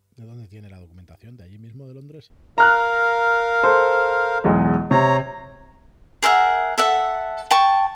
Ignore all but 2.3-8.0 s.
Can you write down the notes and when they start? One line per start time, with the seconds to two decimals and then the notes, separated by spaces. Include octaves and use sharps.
2.58 A#4 F5 A#5 F6 F#6
3.63 A4 C5 C6
4.44 B1 E2 G#3
4.91 C3 C#5 A#5
6.22 G#4 A#4 E5 F#5
6.78 A4 E5 F#5
7.51 G5 A5 C#6